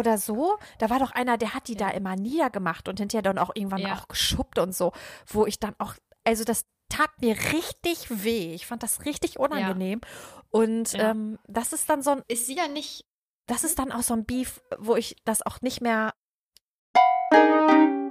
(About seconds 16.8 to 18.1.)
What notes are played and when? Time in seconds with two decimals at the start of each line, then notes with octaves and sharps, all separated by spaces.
16.95 F5 F#5 B5
17.31 D4 D#4 G#4 A#4
17.68 C#4 G4